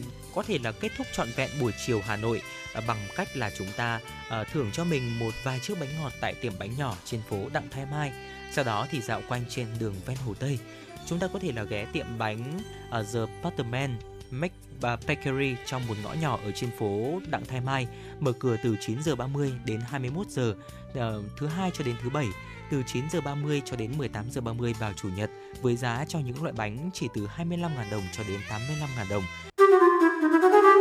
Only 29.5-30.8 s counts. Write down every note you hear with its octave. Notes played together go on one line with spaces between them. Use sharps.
G4
F#4
F4
E4
D#4
E4
F#4
G#4
G4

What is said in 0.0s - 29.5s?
có thể là kết thúc trọn vẹn buổi chiều Hà Nội à, bằng cách là chúng ta à, thưởng cho mình một vài chiếc bánh ngọt tại tiệm bánh nhỏ trên phố Đặng Thái Mai. Sau đó thì dạo quanh trên đường ven Hồ Tây. Chúng ta có thể là ghé tiệm bánh uh, The Butterman Make à, Bakery trong một ngõ nhỏ ở trên phố Đặng Thái Mai, mở cửa từ 9 giờ 30 đến 21 giờ uh, thứ hai cho đến thứ bảy từ 9 giờ 30 cho đến 18 giờ 30 vào chủ nhật với giá cho những loại bánh chỉ từ 25.000 đồng cho đến 85.000 đồng.